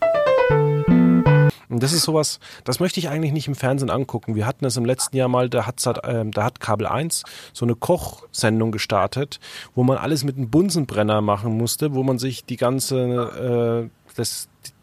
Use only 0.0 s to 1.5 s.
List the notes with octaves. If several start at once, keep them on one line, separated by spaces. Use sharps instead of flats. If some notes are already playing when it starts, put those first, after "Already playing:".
E5
D5
C5
B4
D3 A4
F3 B3
D3 B4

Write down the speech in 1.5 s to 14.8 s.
Und das ist sowas, das möchte ich eigentlich nicht im Fernsehen angucken. Wir hatten es im letzten Jahr mal, da hat, äh, da hat Kabel 1 so eine Kochsendung gestartet, wo man alles mit einem Bunsenbrenner machen musste, wo man sich die ganze, äh, das,